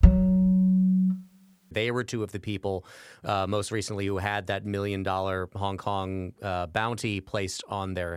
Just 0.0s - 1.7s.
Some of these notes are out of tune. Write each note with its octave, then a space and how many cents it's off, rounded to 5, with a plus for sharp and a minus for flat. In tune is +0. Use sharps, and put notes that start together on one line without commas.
F#3 +10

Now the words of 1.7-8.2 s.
They were two of the people uh, most recently who had that million dollar Hong Kong uh, bounty placed on their